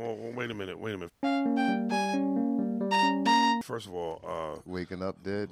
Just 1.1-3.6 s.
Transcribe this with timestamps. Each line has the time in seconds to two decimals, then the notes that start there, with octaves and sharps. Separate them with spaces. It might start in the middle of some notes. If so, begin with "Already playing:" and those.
1.23 C#4 F5
1.46 A#3
1.57 G5
1.68 G3
1.91 G3 G#5
2.13 C#4
2.36 A#3
2.59 G3
2.81 G3
2.91 A#5
3.03 C#4
3.25 A#3 A#5